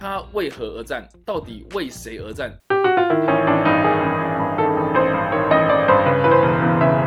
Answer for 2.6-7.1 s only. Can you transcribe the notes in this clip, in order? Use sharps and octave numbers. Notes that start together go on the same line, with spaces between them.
G4
F#4
F4
D#3 E4
A1 C#4
A1 D4
G2 D#4
D#3 G#4
A1
A1
G2
D#3 A4
A1
A1 C5
G2
D#3 C#5
A1 D#5
A1 D5
G2 C5
C#3 B4
E3 B4
C5
E1
E2
C#3 E5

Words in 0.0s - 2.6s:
他为何而战？到底为谁而战？